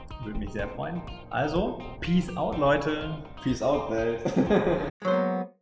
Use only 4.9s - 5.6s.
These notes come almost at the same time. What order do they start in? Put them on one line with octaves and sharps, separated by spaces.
G#3 F#3 C5 B3 A#3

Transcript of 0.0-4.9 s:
Würde mich sehr freuen. Also, Peace out, Leute. Peace out, Welt.